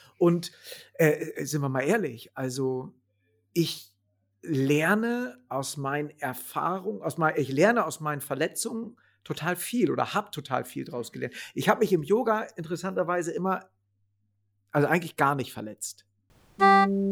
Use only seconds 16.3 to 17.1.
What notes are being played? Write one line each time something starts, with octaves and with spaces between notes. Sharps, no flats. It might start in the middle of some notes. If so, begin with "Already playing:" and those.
G3 G4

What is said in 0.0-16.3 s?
Und äh, äh, sind wir mal ehrlich, also ich lerne aus meinen Erfahrungen, aus mein, ich lerne aus meinen Verletzungen total viel oder habe total viel draus gelernt. Ich habe mich im Yoga interessanterweise immer, also eigentlich gar nicht verletzt.